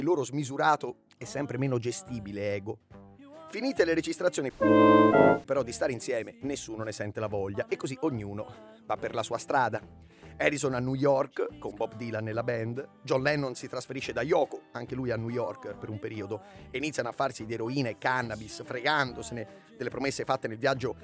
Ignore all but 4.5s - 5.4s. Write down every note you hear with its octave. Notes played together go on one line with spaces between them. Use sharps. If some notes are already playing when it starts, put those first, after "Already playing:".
A2 D4 D#4 C5
G#1 F2 C#3 A4 E5 F5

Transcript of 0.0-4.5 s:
il loro smisurato e sempre meno gestibile ego. Finite le registrazioni